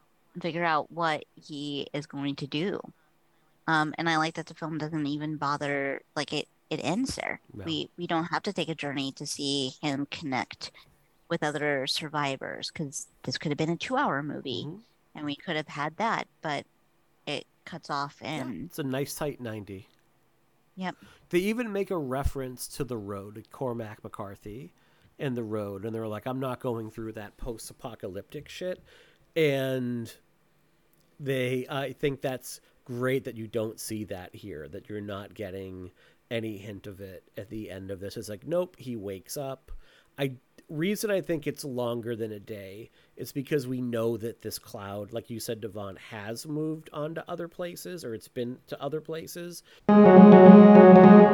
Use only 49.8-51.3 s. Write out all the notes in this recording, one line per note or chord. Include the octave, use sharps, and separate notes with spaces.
G#3
F#3
G#3
F#3
G#3
F#3
F#3
G#3